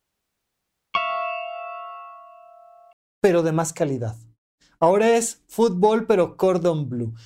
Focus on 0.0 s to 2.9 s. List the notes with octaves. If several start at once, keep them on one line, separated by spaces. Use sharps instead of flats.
E5 F5 C#6